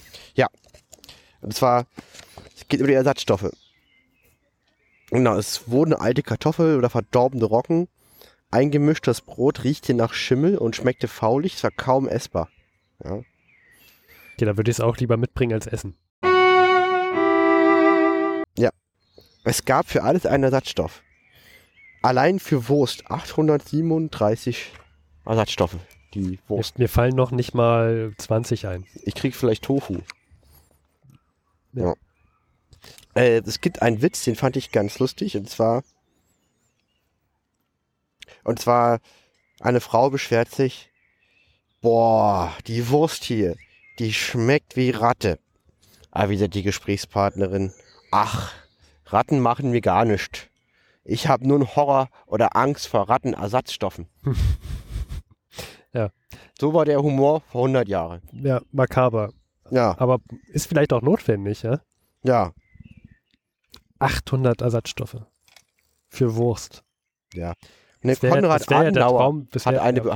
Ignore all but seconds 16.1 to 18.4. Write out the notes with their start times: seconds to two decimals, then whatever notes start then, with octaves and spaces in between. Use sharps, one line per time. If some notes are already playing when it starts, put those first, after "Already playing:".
16.24 F#4 F#5
17.12 E4 G4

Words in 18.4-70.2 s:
Ja. Es gab für alles einen Ersatzstoff. Allein für Wurst 837 Ersatzstoffe. Die Wurst. Mir fallen noch nicht mal 20 ein. Ich krieg vielleicht Tofu. Ja. ja. Äh, es gibt einen Witz, den fand ich ganz lustig, und zwar und zwar, eine Frau beschwert sich, boah, die Wurst hier, die schmeckt wie Ratte. Erwidert die Gesprächspartnerin, ach, Ratten machen mir gar nichts. Ich habe nur einen Horror oder Angst vor Rattenersatzstoffen. ja. So war der Humor vor 100 Jahren. Ja, makaber. Ja. Aber ist vielleicht auch notwendig, ja? Ja. 800 Ersatzstoffe. Für Wurst. Ja. Ne, wär, Konrad Adenauer Traum, hat, eine, ja.